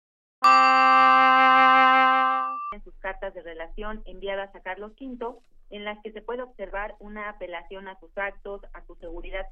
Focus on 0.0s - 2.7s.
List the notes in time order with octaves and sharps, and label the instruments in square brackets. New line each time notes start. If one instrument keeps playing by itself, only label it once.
[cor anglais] C4 [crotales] D6